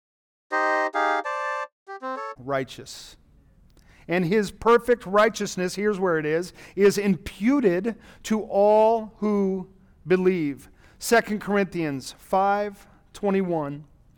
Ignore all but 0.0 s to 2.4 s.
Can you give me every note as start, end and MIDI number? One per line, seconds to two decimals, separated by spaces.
0.52 0.87 63
0.52 0.87 67
0.52 0.87 72
0.52 0.87 75
0.94 1.19 63
0.94 1.19 67
0.94 1.19 68
0.94 1.19 77
1.25 1.63 72
1.25 1.63 74
1.25 1.63 81
1.88 1.96 67
2.02 2.15 60
2.16 2.31 69
2.16 2.31 73